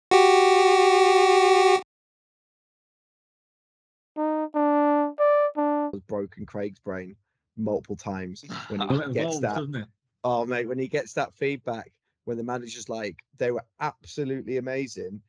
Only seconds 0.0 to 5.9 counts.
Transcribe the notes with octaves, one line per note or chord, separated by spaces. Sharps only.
F#4 G4
D#4
D4
D5
D4